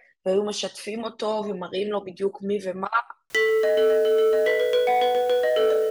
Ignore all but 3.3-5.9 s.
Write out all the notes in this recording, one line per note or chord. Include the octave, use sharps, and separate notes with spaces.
A4 B6
A4
D#5
A4
D#5
A4
A4
D#5
B4 B6
B4
B4
F#5
B4
B4
B4
D#5
A4
D5